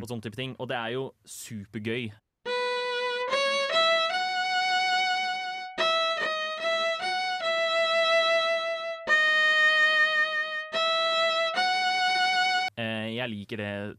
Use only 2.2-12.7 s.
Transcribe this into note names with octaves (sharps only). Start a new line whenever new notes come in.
B4
C#5
E5
F#5
E5
D#5
E5
F#5
E5
D#5
E5
F#5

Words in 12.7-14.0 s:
Uh, jeg liker det